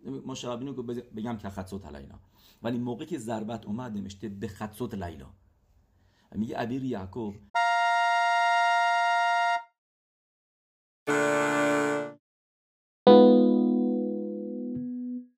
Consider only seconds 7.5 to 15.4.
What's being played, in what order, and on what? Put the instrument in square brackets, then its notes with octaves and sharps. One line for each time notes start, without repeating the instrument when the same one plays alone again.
[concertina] F5 A#5
[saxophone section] A#2 D3 A3 D4
[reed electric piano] G#3 D#4 F4 [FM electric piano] B3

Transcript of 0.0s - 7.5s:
مشابه بگم که خطسود لیلا ولی موقعی که ضربت اومد نوشته به خطسود لیلا میگه ابیر یعقوب